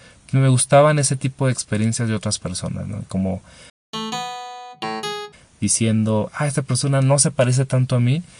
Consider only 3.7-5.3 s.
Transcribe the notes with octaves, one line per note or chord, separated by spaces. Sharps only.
A3
B3
A2
G#4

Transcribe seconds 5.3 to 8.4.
diciendo, ah, esta persona no se parece tanto a mí,